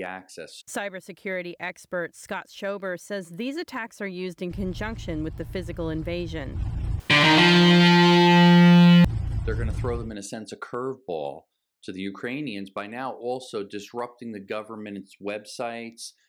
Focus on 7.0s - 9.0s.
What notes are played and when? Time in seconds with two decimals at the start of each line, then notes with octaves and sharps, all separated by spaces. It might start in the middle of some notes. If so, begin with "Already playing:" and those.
7.10 D3
7.24 D#3
7.36 F3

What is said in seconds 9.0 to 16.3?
They're going to throw them, in a sense, a curveball to the Ukrainians by now also disrupting the government's websites,